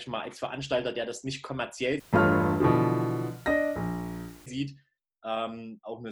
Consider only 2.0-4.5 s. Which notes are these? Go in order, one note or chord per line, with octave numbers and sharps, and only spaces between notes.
E1 G2 A3 F4 C#5 F6
B2 D3 E3 F3
D4 D#5 A#6
A#1